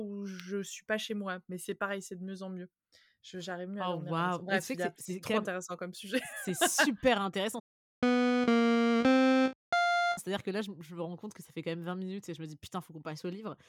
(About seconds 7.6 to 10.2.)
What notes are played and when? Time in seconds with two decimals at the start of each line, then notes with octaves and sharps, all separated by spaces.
8.03 B3
8.48 A#3
9.05 C4
9.72 F5